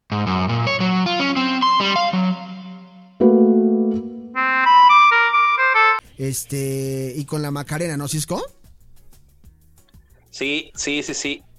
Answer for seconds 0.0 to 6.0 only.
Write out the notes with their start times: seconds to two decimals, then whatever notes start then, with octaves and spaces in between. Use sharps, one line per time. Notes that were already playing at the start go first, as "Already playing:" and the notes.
0.12 G#2
0.27 F#2
0.49 A#2
0.67 C#5
0.80 F#3
1.06 F4
1.20 C#4
1.36 C4
1.62 C6
1.80 G3
1.96 F5
2.13 F#3
3.20 A3 A#3 F#4 B4
4.36 C4
4.66 B5
4.90 D6
5.11 A#4
5.34 D6
5.58 C5
5.74 A4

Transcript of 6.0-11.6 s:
este y con la Macarena, ¿no, Cisco? Sí, sí, sí, sí.